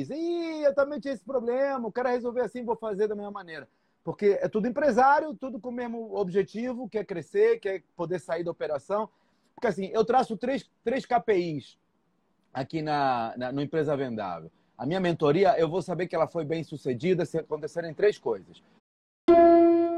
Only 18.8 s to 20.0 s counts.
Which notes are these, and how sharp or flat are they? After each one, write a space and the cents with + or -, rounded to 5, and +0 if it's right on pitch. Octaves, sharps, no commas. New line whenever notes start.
E4 +45